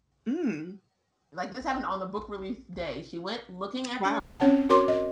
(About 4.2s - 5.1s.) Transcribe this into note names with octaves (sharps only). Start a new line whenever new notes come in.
C4 C#4 C#5 F#5 A5
F#4 A#4 C#5 C6 D6
D#5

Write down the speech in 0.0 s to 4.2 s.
Mm. Like this happened on the book release day. She went looking at wow.